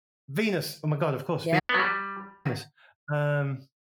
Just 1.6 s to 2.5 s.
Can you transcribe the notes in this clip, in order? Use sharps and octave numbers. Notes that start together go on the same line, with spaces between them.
B3
F#3
G3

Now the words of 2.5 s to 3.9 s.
Venus. Um,